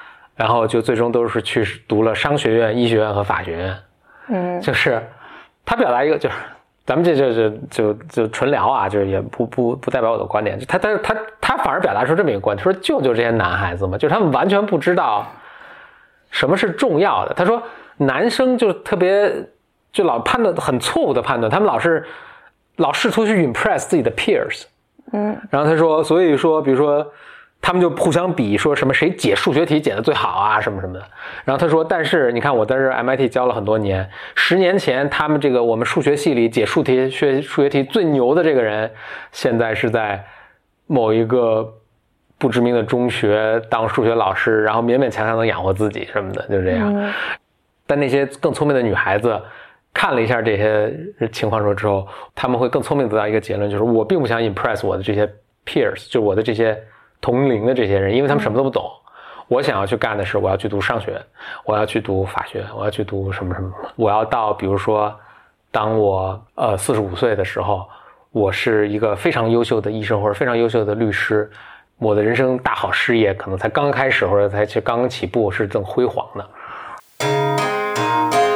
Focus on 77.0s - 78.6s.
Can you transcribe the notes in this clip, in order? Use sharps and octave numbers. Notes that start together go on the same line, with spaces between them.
C#3 D#4
G#3 C4
A#2 D#4
G#3 C4 F4